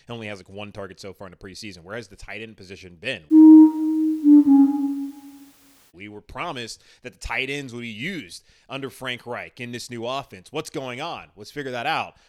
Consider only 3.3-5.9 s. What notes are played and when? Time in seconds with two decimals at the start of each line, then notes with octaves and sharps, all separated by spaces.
3.31 D#4
4.23 D4
4.46 C#4